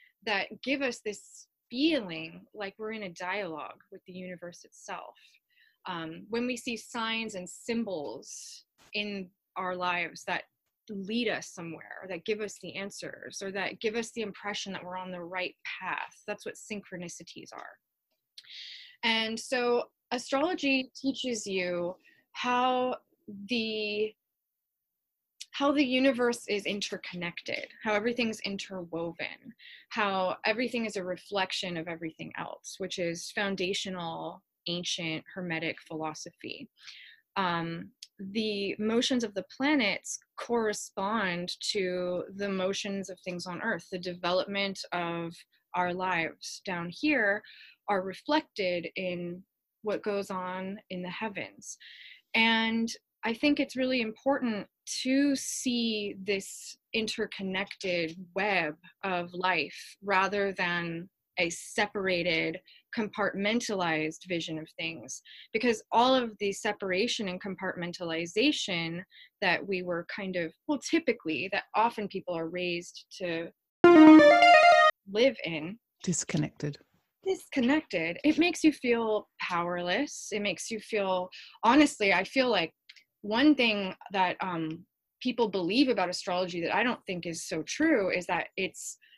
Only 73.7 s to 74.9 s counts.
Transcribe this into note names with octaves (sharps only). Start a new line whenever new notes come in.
F4
D#4
D#4
D5
F5
F5
D#5
F5
D#5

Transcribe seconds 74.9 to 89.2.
live in disconnected. Disconnected. It makes you feel powerless. It makes you feel honestly i feel like one thing that um, people believe about astrology that i don't think is so true is that it's